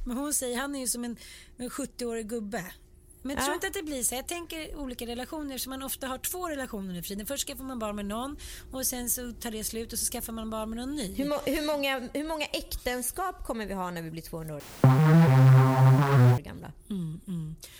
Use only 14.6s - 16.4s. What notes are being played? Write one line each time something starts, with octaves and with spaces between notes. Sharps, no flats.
C3
D#3
E3
C3
D3
C#3
B2